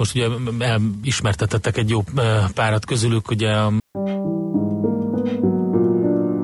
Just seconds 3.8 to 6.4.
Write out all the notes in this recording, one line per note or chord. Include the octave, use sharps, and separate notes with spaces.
G3
E3
G#2
A#3
B3
F#3
A#2
D4